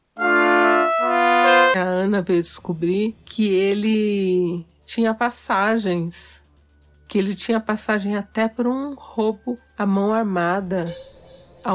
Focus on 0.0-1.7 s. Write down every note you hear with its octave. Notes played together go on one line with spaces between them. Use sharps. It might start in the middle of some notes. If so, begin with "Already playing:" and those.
A3 D4 F4 F5
E5
B3 F4
C5